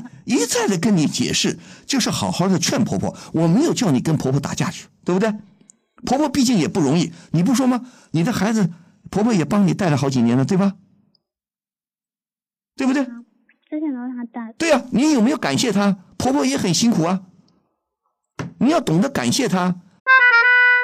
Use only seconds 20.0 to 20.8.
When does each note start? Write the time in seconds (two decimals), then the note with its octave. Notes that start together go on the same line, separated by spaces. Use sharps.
20.08 C5
20.20 B4
20.32 A#4
20.43 B4